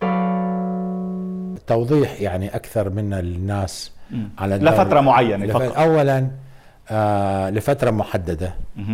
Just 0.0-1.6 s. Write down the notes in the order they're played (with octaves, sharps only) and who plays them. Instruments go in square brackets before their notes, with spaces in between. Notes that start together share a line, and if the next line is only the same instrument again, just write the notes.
[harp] F#3 A4 B4 D5 F5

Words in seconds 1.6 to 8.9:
توضيح يعني أكثر من الناس على لفترة معينة فقط. أولا لفترة محددة